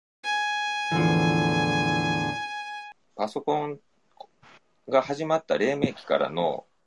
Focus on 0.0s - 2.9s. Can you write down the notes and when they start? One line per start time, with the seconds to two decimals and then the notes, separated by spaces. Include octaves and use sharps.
0.24 G#5
0.92 E2 A2 D3 E3 F3